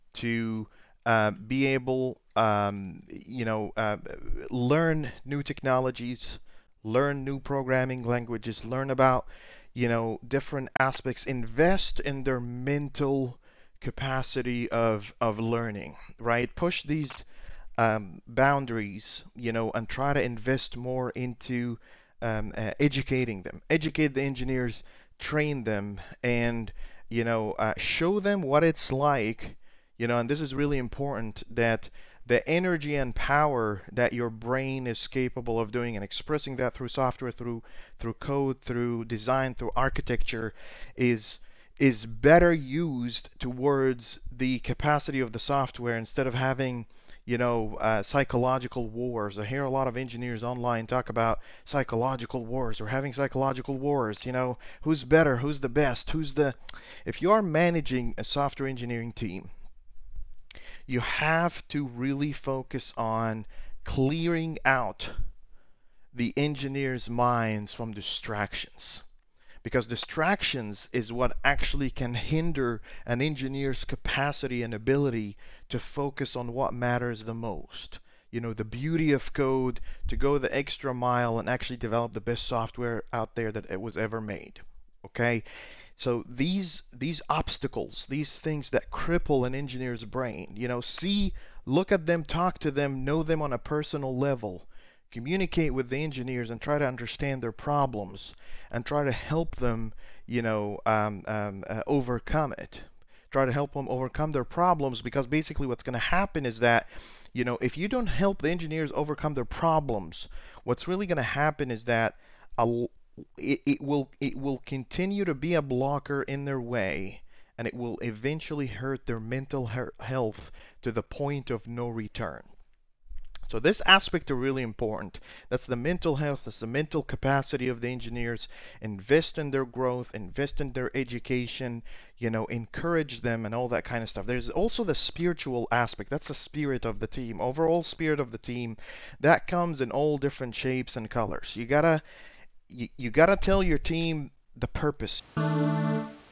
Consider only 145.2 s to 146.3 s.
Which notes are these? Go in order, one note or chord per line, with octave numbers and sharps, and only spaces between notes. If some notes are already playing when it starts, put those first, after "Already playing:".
D#3 A3 D4